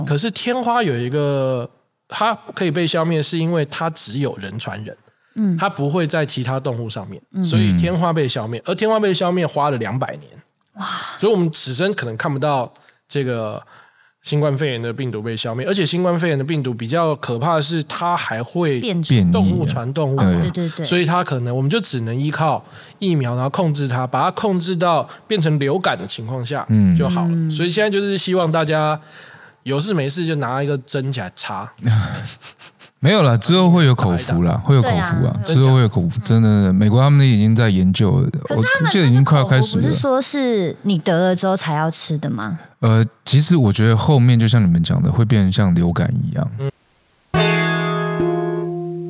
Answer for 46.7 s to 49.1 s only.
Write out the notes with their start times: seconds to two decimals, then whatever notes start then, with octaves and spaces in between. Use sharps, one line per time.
47.34 E3 G#3 A3 F#4
48.20 F4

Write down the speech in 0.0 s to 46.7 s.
可是天花有一个它可以被消灭，是因为它只有人传人。嗯。它不会在其他动物上面，所以天花被消灭，而天花被消灭花了两百年，哇！所以我们此生可能看不到这个新冠肺炎的病毒被消灭，而且新冠肺炎的病毒比较可怕的是，它还会变动物啊传动物，对对对对，所以它可能我们就只能依靠疫苗，然后控制它，把它控制到变成流感的情况下，嗯就好了。所以现在就是希望大家有事没事就拿一个针起来插，没有啦，之后会有口服啦，会有口服啊，之后会有口服。真的，美国他们已经在研究了，我可是他们记得已经快要开始了不是。说是你得了之后才要吃的吗？呃，其实我觉得后面就像你们讲的，会变成像流感一样，